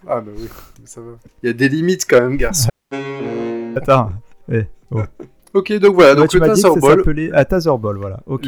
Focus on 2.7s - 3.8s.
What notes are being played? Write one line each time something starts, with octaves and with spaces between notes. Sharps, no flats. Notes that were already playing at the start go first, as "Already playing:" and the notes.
C#3
A#2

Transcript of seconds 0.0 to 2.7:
Ah bah oui, ça va. Il y a des limites quand même, garçon.